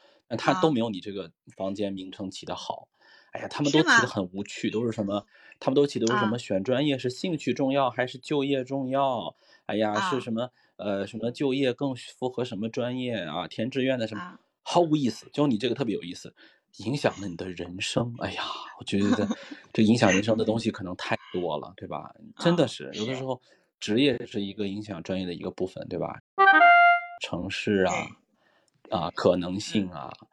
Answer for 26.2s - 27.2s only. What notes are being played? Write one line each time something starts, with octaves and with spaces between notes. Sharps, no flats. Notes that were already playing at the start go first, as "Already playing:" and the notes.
G4
G5
D#4
F5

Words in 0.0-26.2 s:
那他都啊没有你这个房间名称起的好。哎呀，他们都起的？很无趣，都是什么？他们都起的都是什啊么？选专业是兴趣重要还是就业重要？哎呀，是啊什么？呃，什么就业更符合什么专业啊？填志愿的什么？啊毫无意思。就你这个特别有意思，影响了你的人生。哎呀，我觉得这 影响人生的东西可能太多了，对吧？真的啊，是有的时，候职业是一个影响专业的一个部分，对吧？